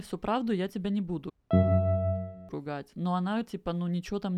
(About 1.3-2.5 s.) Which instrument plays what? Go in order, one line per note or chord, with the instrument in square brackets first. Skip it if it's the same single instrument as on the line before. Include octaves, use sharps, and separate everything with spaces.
[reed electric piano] F#2 E5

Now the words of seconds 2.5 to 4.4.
ругать. Но она типа, ну ничего там